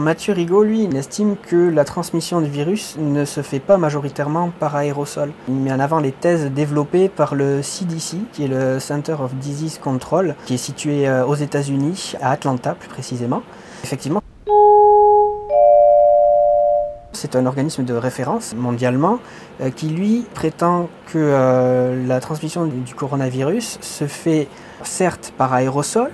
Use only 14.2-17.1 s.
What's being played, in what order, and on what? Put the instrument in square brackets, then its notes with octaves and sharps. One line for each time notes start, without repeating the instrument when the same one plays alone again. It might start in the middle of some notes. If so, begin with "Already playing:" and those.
[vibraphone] G#4 G#5
D5 F5